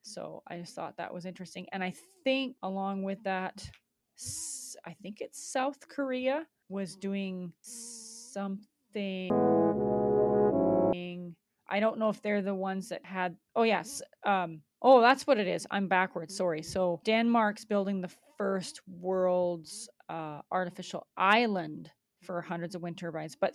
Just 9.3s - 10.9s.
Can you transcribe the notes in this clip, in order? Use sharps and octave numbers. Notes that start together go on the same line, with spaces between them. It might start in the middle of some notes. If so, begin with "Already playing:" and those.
Already playing: A2 E3 G#3 B3
C#2 B2 G#3
A1 G#2 F#3 C#4 E4